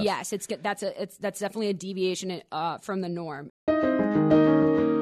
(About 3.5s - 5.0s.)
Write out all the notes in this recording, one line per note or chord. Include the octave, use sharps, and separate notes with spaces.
D#4 E4 D#5
C4
G#3
D#3
A#3 D#4 D#5
C#4
A#3
A#3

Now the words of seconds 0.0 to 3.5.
yes, it's that's a it's that's definitely a deviation uh, from the norm.